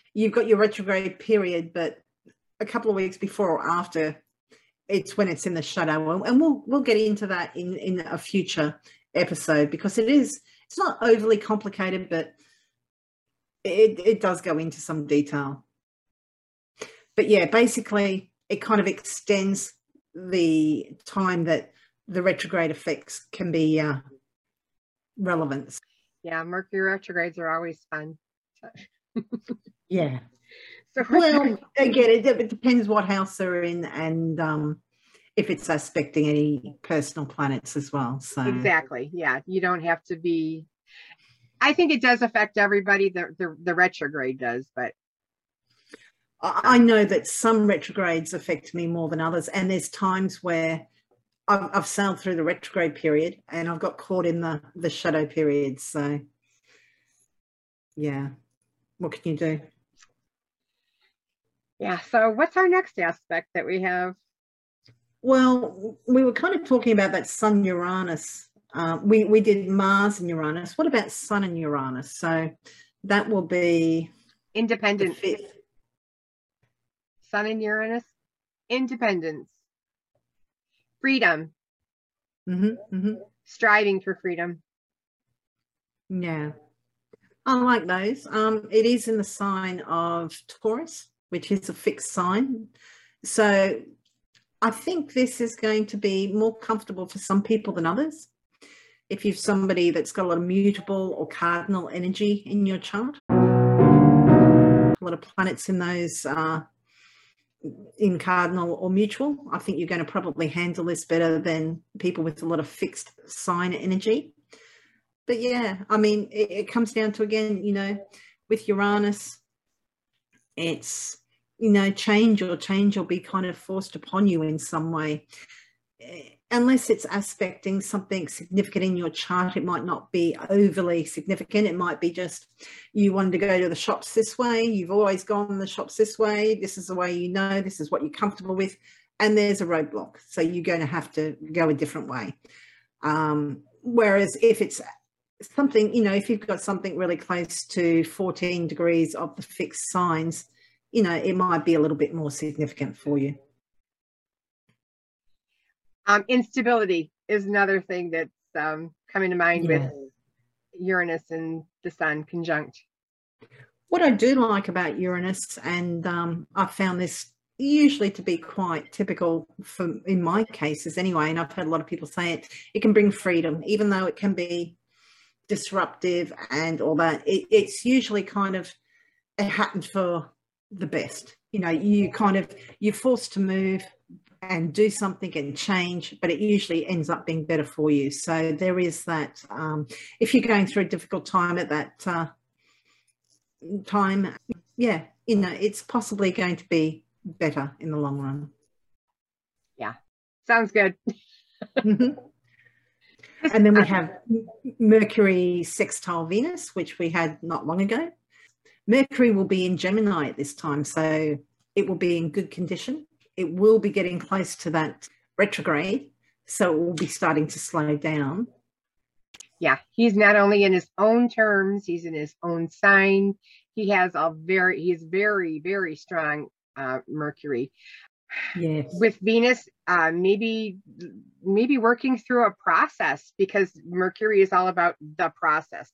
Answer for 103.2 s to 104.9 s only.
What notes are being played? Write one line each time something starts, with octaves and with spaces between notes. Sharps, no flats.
B1 B2 F#3
D#2 D3 G3 A#3
C2 B2 F#3 A#3 D#4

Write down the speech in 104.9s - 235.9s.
a lot of planets in those uh, in cardinal or mutable, I think you're going to probably handle this better than people with a lot of fixed sign energy. But yeah, I mean, it, it comes down to again, you know, with Uranus, it's you know change or change will be kind of forced upon you in some way. Eh, unless it's aspecting something significant in your chart it might not be overly significant. It might be just you wanted to go to the shops this way. You've always gone the shops this way. This is the way you know. This is what you're comfortable with. And there's a roadblock. So you're going to have to go a different way. Um, whereas if it's something you know if you've got something really close to 14 degrees of the fixed signs you know, it might be a little bit more significant for you. Um, instability is another thing that's um, coming to mind with Uranus and the Sun conjunct. What I do like about Uranus, and um, I've found this usually to be quite typical for in my cases anyway, and I've heard a lot of people say it, it can bring freedom, even though it can be disruptive and all that. It, it's usually kind of it happened for the best. You know, you kind of you're forced to move and do something and change, but it usually ends up being better for you. So there is that. Um, if you're going through a difficult time at that uh, time, yeah, you know, it's possibly going to be better in the long run. Yeah, sounds good. And then we have Mercury sextile Venus, which we had not long ago. Mercury will be in Gemini at this time, so it will be in good condition. It will be getting close to that retrograde, so it will be starting to slow down. Yeah, he's not only in his own terms, he's in his own sign. He has a very, he's very, very strong uh, Mercury. Yes. With Venus, uh, maybe maybe working through a process because Mercury is all about the process.